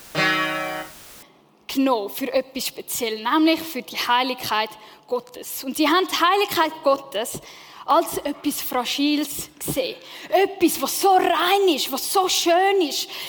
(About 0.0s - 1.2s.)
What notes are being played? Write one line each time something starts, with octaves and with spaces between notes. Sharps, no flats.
D#3 F#3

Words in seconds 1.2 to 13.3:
genommen für etwas Spezielles, nämlich für die Heiligkeit Gottes. Und sie haben die Heiligkeit Gottes als etwas Fragiles gesehen. Etwas, was so rein ist, was so schön ist,